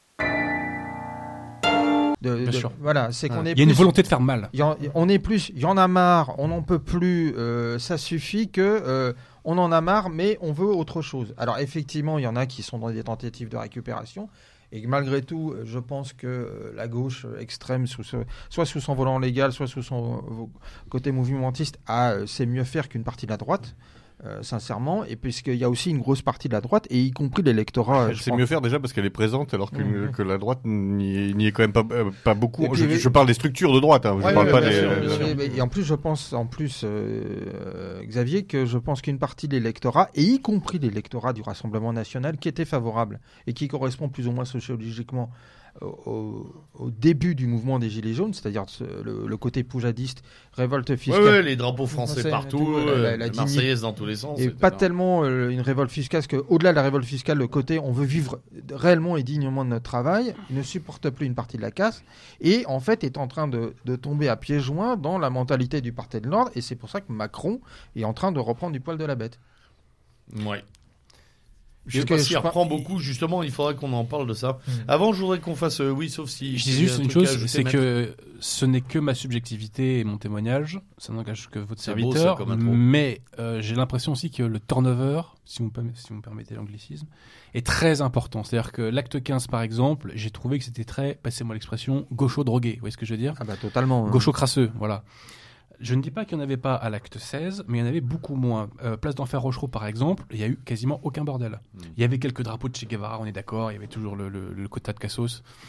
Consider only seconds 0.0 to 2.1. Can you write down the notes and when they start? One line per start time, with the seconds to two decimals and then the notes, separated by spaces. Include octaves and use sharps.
0.19 F2 A#2 D3 A6 B6 D7
1.63 A3 D4 G#4 A#4 F5 A5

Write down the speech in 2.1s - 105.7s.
De, Bien de- sûr. Voilà, c'est qu'on est Il y a une volonté de faire mal. il y en- on est plus, il y en a marre, on n'en peut plus, euh, ça suffit que euh, on en a marre, mais on veut autre chose. Alors effectivement, il y en a qui sont dans des tentatives de récupération. Et malgré tout, je pense que euh, la gauche extrême, soit sous son volant légal, soit sous son euh, côté movimentiste, a, euh, sait mieux faire qu'une partie de la droite, euh, sincèrement. Et puisqu'il y a aussi une grosse partie de la droite, et y compris l'électorat. euh, Elle je sait mieux faire déjà parce qu'elle est présente alors que, Mhm. que la droite n'y est, quand même pas, euh, pas beaucoup. Puis, je, parle des structures de droite, hein, je Ouais, parle ouais, pas des. euh, et en plus, je pense, en plus, euh, Xavier, que je pense qu'une partie de l'électorat, et y compris l'électorat du Rassemblement national, qui était favorable et qui correspond plus ou moins sociologiquement au, début du mouvement des Gilets jaunes, c'est-à-dire ce- le, le côté poujadiste, révolte fiscale. ouais, les drapeaux français partout, euh, la- la la dignité. Marseillaise dans tous les sens. Et pas tellement euh, une révolte fiscale, parce qu'au-delà de la révolte fiscale, le côté on veut vivre réellement et dignement de notre travail, il ne supporte plus une partie de la casse, et en fait est en train de, de tomber à pieds joints dans la mentalité du parti de l'ordre, et c'est pour ça que Macron est en train de reprendre du poil de la bête. Ouais. Je sais pas s'il reprend crois- beaucoup, justement, il faudrait qu'on en parle de ça. Mm. Avant, je voudrais qu'on fasse, euh, oui, sauf si. Je a juste un une chose, c'est que ce n'est que ma subjectivité et mon témoignage, ça n'engage que votre beau, serviteur, ça, mais euh, j'ai l'impression aussi que le turnover, si vous, me permettez- si vous me permettez l'anglicisme, est très important. C'est-à-dire que l'acte 15, par exemple, j'ai trouvé que c'était très, passez-moi l'expression, gaucho drogué, vous voyez ce que je veux dire Ah bah totalement. hein. Gaucho crasseux, voilà. Je ne dis pas qu'il n'y en avait pas à l'acte 16, mais il y en avait beaucoup moins. Euh, Place d'Enfer Rochereau, par exemple, il y a eu quasiment aucun bordel. Mm. Il y avait quelques drapeaux de Che Guevara, on est d'accord, il y avait toujours le, le, le quota de Cassos.